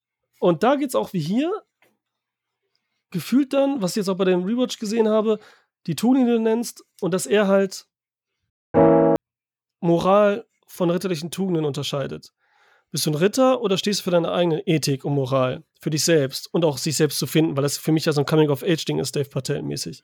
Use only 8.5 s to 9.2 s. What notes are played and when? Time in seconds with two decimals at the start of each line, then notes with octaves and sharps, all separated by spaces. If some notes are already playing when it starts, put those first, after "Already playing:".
8.74 E3 A#3 C#4 E4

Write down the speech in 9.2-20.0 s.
Moral von ritterlichen Tugenden unterscheidet. Bist du ein Ritter oder stehst du für deine eigene Ethik und Moral? Für dich selbst und auch sich selbst zu finden, weil das für mich ja so ein Coming-of-Age-Ding ist, Dave Patel-mäßig.